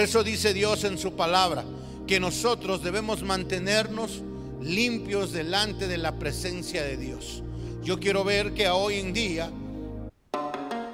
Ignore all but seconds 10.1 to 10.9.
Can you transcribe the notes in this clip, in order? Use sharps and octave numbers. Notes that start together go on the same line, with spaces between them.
D3
C#3
A#3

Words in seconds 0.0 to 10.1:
eso dice Dios en su palabra que nosotros debemos mantenernos limpios delante de la presencia de Dios. Yo quiero ver que hoy en día